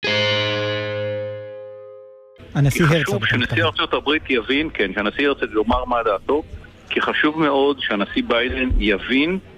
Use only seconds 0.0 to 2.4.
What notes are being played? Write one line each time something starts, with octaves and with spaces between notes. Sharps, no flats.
G#4 C5